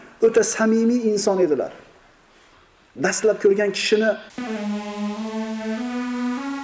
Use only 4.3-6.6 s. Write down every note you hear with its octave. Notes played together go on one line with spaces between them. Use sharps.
B3
A3
G#3
A3
B3
C#4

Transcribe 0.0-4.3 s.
o'ta samimiy inson edilar. Dastlab ko'rgan kishini